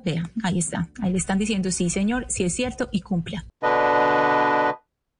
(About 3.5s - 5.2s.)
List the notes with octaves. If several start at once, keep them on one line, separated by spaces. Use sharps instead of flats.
B2 D3 D4 B4 D#5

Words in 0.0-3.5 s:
Vea, ahí está. Ahí le están diciendo, sí, señor, sí es cierto y cumpla.